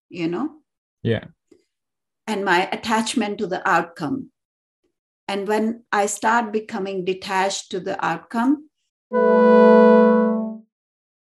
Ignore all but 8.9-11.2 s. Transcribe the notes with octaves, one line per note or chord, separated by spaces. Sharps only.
G3 A3 B4